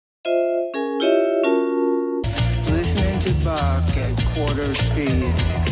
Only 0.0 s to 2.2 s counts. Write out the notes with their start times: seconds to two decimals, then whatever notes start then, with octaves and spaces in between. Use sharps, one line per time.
0.25 F4 C5 D#5 E5
0.74 C#4 G#4 A#4 G#5
1.00 E4 F4 G4 C#5 D#5 E5
1.44 C#4 F4 F#4 A#4 A5